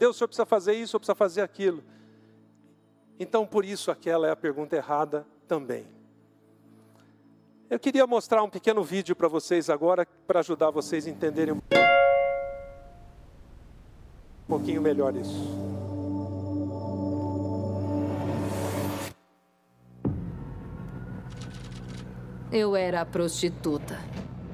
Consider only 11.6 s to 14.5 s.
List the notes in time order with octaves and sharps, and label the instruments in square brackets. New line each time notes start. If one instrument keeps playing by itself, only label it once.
[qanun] C#5 F5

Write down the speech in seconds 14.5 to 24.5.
pouquinho melhor isso. Eu era prostituta.